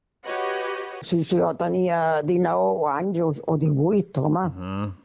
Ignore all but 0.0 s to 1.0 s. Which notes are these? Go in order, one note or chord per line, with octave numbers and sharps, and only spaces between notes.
F#4 G4 B4 C#5 D#5 F#5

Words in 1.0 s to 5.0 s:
Sí, sí, jo tenia 19 anys o, o 18, home. Ah,